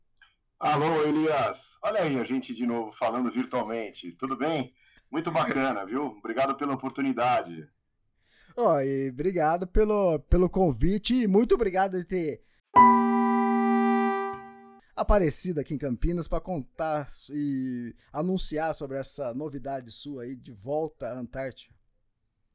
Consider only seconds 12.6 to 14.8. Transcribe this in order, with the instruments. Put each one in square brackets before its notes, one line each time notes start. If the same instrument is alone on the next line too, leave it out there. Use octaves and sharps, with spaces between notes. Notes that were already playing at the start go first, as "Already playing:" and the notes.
[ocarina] A#3 [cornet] G4 [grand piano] B5